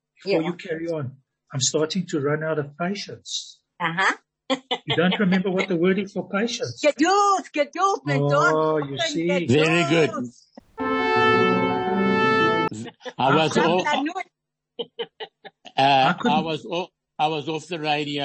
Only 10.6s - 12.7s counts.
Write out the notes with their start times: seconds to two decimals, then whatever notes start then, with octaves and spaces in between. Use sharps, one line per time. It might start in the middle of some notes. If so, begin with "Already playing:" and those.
10.80 C4 A4
10.98 F#4
11.16 B2
11.33 F#3
11.51 C4
11.69 F#4
11.87 G3 A4
12.05 C3
12.23 C3
12.40 E3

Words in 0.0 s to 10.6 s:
before yeah. you carry on, I'm starting to run out of patience. Uh-huh. You don't remember what the word is for patience? Geduld, geduld, Oh, you see. Very good.